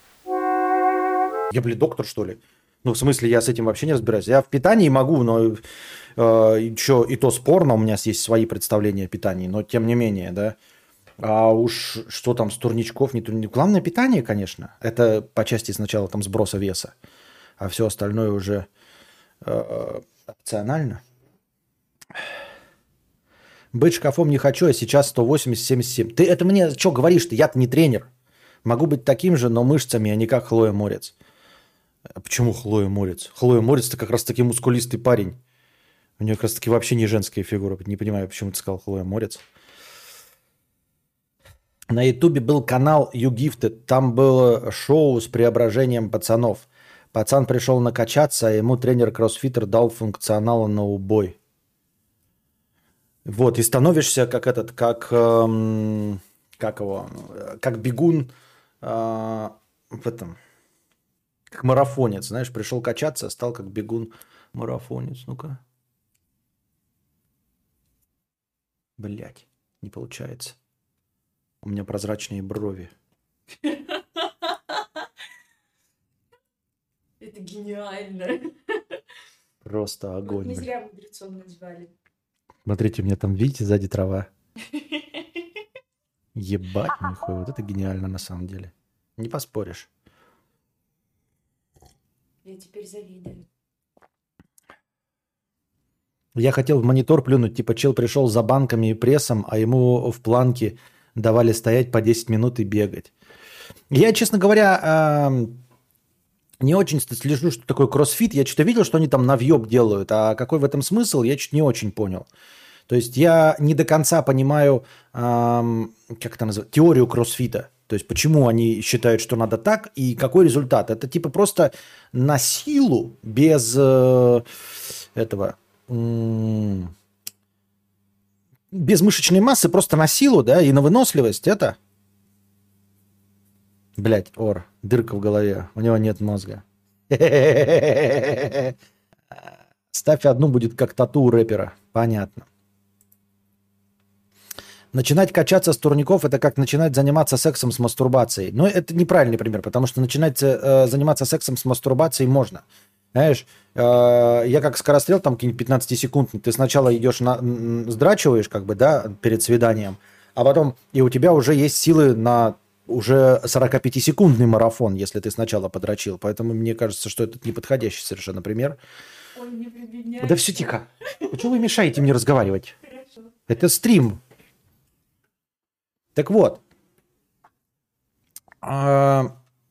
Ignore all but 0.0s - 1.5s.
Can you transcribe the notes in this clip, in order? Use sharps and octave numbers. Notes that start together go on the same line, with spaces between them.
D#4 F#4 C5 F#5
A4 C5 E5 G#5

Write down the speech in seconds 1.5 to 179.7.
Я, блядь, доктор, что ли? Ну, в смысле, я с этим вообще не разбираюсь. Я в питании могу, но э, еще и то спорно, у меня есть свои представления о питании, но тем не менее, да. А уж что там с турничков, не турничков. Главное питание, конечно. Это по части сначала там сброса веса, а все остальное уже э, опционально. Быть шкафом не хочу, а сейчас 180-77. Ты это мне что говоришь-то? Я-то не тренер. Могу быть таким же, но мышцами, а не как Хлоя Морец. А почему Хлоя Морец? Хлоя Морец-то как раз таки мускулистый парень. У нее как раз таки вообще не женская фигура. Не понимаю, почему ты сказал Хлоя Морец. На Ютубе был канал You Gifted, там было шоу с преображением пацанов. Пацан пришел накачаться, а ему тренер-кроссфитер дал функционала на убой. Вот, и становишься как этот, как, эм, как его, как бегун э, в этом, как марафонец, знаешь, пришел качаться, стал как бегун-марафонец. Ну-ка. Блять, не получается. У меня прозрачные брови. Это гениально. Просто огонь. Вот не зря мудрецом назвали. Смотрите, у меня там, видите, сзади трава. Ебать, нихуя. Вот это гениально на самом деле. Не поспоришь. Я теперь завидую. Я хотел в монитор плюнуть, типа чел пришел за банками и прессом, а ему в планке давали стоять по 10 минут и бегать. Я, честно говоря, не очень слежу, что такое кроссфит. Я что-то видел, что они там навьеб делают, а какой в этом смысл, я чуть не очень понял. То есть я не до конца понимаю, эм, как это называется, теорию кроссфита. То есть почему они считают, что надо так, и какой результат. Это типа просто на силу, без э, этого, э, без мышечной массы, просто на силу, да, и на выносливость. Это Блять, Ор, дырка в голове, у него нет мозга. Ставь одну, будет как тату у рэпера. Понятно. Начинать качаться с турников– это как начинать заниматься сексом с мастурбацией. Но это неправильный пример, потому что начинать э, заниматься сексом с мастурбацией можно. Знаешь, э, я как скорострел, там какие-нибудь 15 секунд, ты сначала идешь, на, сдрачиваешь, как бы, да, перед свиданием, а потом и у тебя уже есть силы на уже 45-секундный марафон, если ты сначала подрочил. Поэтому мне кажется, что это неподходящий совершенно пример. Ой, не да все тихо. Почему вы мешаете мне разговаривать? Хорошо. Это стрим. Так вот. А,